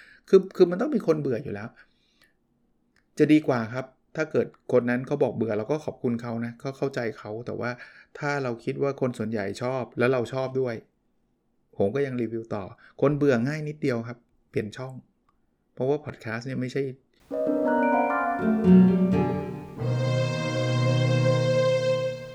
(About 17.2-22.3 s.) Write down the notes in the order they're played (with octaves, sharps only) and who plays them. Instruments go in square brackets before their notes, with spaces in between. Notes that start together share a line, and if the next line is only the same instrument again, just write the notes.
[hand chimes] C#4 B4 C#5 D#5
C4 D4 A#4
B3 D5 A#5 F#6
C#4 D7
C5 F5 F#5 B5
G#5 C6 D6 F6 A6
[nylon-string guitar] A3 F#4
B2 F#3
G3
B2 D3 G#4
[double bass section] B2 D#3 A#3 [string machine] C5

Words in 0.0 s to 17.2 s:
คือคือมันต้องมีคนเบื่ออยู่แล้วจะดีกว่าครับถ้าเกิดคนนั้นเขาบอกเบื่อเราก็ขอบคุณเขานะก็เข้าใจเขาแต่ว่าถ้าเราคิดว่าคนส่วนใหญ่ชอบแล้วเราชอบด้วยผมก็ยังรีวิวต่อคนเบื่อง่ายนิดเดียวครับเปลี่ยนช่องเพราะว่าพอดแคสต์เนี่ยไม่ใช่